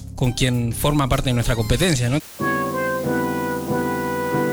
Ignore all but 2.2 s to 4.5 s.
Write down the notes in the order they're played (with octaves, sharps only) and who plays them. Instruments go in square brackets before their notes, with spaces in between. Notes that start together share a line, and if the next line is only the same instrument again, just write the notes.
[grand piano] F2 D3 G3 B3 E4 [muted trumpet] C#5
[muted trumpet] C5
[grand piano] F2 D3 G3 B3 E4 [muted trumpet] B4
[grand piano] F2 D3 G3 B3 E4 [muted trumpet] B4
[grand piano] D3 G3 B3 E4